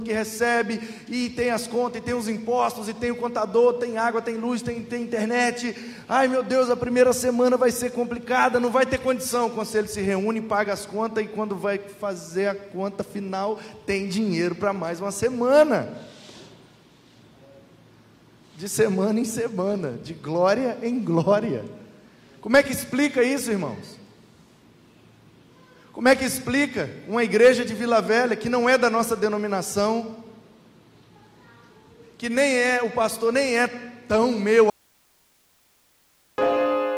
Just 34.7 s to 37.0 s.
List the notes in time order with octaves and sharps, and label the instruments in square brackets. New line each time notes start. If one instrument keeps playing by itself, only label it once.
[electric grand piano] D4 G#4 [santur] C5 F5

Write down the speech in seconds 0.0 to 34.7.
que recebe, e tem as contas, e tem os impostos, e tem o contador, tem água, tem luz, tem, tem internet. Ai meu Deus, a primeira semana vai ser complicada, não vai ter condição. O conselho se reúne, paga as contas, e quando vai fazer a conta final, tem dinheiro para mais uma semana. De semana em semana, de glória em glória. Como é que explica isso, irmãos? Como é que explica uma igreja de Vila Velha que não é da nossa denominação, que nem é, o pastor nem é tão meu